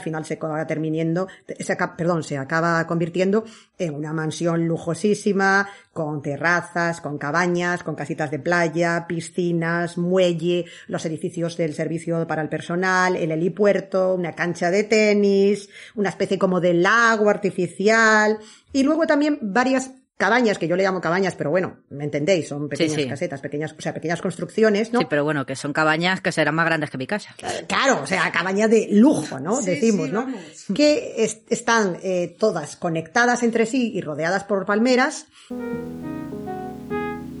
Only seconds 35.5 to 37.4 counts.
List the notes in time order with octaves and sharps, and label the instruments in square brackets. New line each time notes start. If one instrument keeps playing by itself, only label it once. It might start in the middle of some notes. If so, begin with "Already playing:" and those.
Already playing: [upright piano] G#3 B3
[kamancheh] A#4
[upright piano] E2
[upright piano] C#3 [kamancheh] D#4
[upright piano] G#3
[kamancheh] F#4
[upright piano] B3
[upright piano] E2 [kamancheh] G#4
[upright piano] C#3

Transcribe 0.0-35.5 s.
final se acaba terminando, se acaba, perdón, se acaba convirtiendo en una mansión lujosísima, con terrazas, con cabañas, con casitas de playa, piscinas, muelle, los edificios del servicio para el personal, el helipuerto, una cancha de tenis, una especie como de lago artificial, y luego también varias cabañas, que yo le llamo cabañas, pero bueno, me entendéis, son pequeñas sí. casetas, pequeñas, o sea, pequeñas construcciones, ¿no? Sí, pero bueno, que son cabañas que serán más grandes que mi casa. Claro, o sea, cabañas de lujo, ¿no? Sí, Decimos, sí, ¿no? vamos. Que es- están eh, todas conectadas entre sí y rodeadas por palmeras.